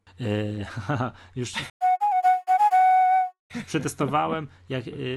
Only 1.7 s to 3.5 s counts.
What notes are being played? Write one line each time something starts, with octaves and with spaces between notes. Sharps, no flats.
F#5
G#5
F#5
F#5
F#5
G#5
F#5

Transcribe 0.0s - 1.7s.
E, już